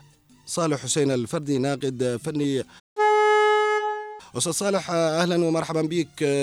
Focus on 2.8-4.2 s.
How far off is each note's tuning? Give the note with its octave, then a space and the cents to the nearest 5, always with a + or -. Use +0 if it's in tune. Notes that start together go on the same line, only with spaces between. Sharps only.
G#4 +35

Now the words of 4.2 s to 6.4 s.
أستاذ صالح أهلا ومرحبا بك.